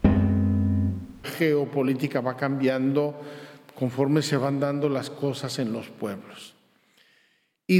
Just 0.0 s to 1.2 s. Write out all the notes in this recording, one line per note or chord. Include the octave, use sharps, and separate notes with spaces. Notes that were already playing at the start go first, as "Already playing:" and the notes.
F#2 G#3 B3 C4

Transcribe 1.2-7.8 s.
geopolítica va cambiando conforme se van dando las cosas en los pueblos. Y